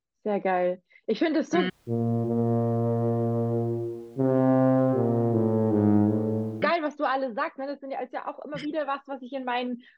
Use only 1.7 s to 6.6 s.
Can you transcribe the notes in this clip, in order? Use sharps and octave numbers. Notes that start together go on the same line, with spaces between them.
A#2
A#2
C3
A#2
A2
G#2
A2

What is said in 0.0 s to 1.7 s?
sehr geil. Ich finde es so mhm.